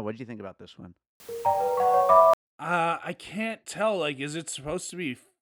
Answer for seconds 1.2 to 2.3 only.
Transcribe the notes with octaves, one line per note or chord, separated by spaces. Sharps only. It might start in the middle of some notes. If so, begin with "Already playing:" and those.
A#4
D5 G5 A#5
B4
F#5 C#6
C#5
E5 B5 D6